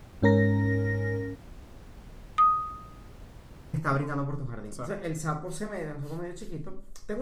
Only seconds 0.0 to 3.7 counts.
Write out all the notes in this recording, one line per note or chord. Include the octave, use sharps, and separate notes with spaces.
G#2 C#4 A#4 A#6
D#6